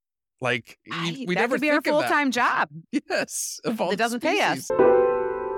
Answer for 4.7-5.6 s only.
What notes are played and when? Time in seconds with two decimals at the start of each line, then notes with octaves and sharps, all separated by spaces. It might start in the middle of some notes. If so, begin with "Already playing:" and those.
Already playing: A4 C5
4.79 G4 B4